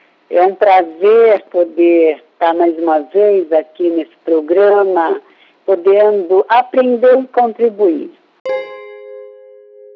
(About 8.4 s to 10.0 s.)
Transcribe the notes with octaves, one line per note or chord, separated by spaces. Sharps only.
G#4 C5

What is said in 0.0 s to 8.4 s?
É um prazer poder estar mais uma vez aqui nesse programa, podendo aprender e contribuir.